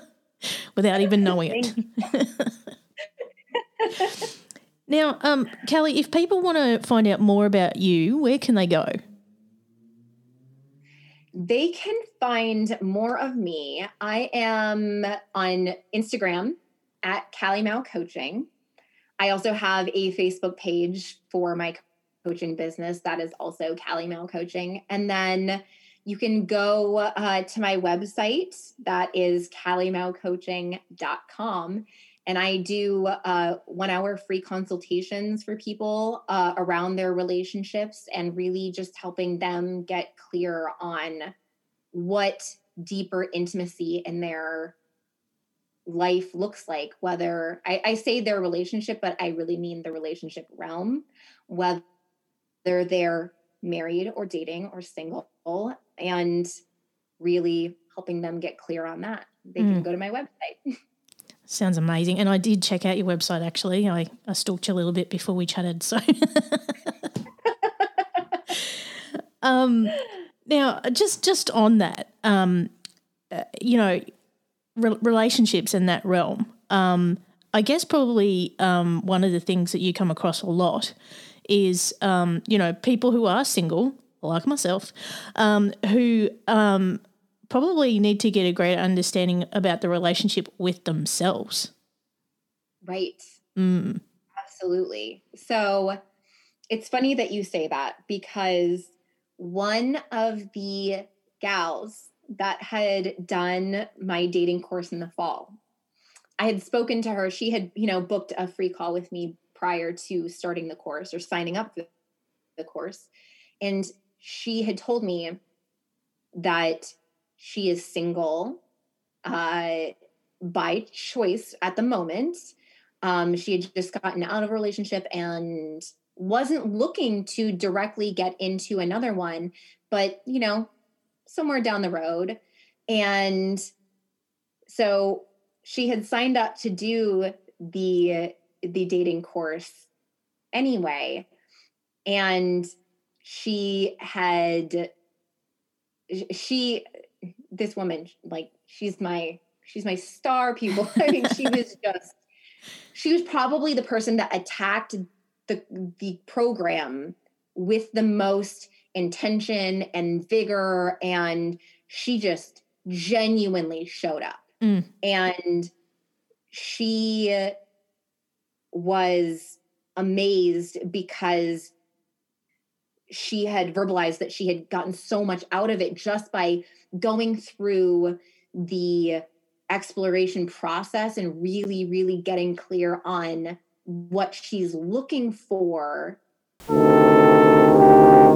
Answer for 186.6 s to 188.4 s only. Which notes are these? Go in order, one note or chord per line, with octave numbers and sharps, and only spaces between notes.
D2 C3 D#3 A4
G4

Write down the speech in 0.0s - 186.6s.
without even knowing it. now, um, Cali, if people want to find out more about you, where can they go? They can find more of me. I am on Instagram at Cali Mau Coaching. I also have a Facebook page for my coaching business that is also Cali Mau Coaching. And then you can go uh, to my website that is calimaucoaching.com. And I do uh, one hour free consultations for people uh, around their relationships and really just helping them get clear on what deeper intimacy in their life looks like whether I, I, say their relationship but i really mean the relationship realm whether they're married or dating or single and really helping them get clear on that. They mm. can go to my website. Sounds amazing and i did check out your website actually. I, I stalked you a little bit before we chatted so. Um now just just on that um uh, you know re- relationships in that realm, um, I guess probably um, one of the things that you come across a lot is, um, you know, people who are single, like myself, um, who um, probably need to get a greater understanding about the relationship with themselves. Right. Mm. Absolutely. So it's funny that you say that because one of the gals that had done my dating course in the fall. I had spoken to her. She had, you know, booked a free call with me prior to starting the course or signing up for the course. And she had told me that she is single uh, by choice at the moment. Um, she had just gotten out of a relationship and wasn't looking to directly get into another one, but, you know, somewhere down the road. And so she had signed up to do the the dating course anyway. And she had she this woman like she's my she's my star pupil. I mean she was just she was probably the person that attacked the the program with the most intention and vigor and she just genuinely showed up mm. and she was amazed because she had verbalized that she had gotten so much out of it just by going through the exploration process and really really getting clear on what she's looking for